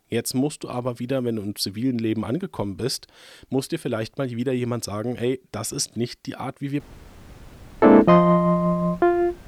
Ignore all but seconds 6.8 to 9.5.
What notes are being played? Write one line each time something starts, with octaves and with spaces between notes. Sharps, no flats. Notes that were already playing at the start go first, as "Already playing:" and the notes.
G#3 A#3 C4 D4 E4 A4
F3 D#5 C6
F4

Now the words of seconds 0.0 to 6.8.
Jetzt musst du aber wieder, wenn du im zivilen Leben angekommen bist, muss dir vielleicht mal wieder jemand sagen, ey, das ist nicht die Art, wie wir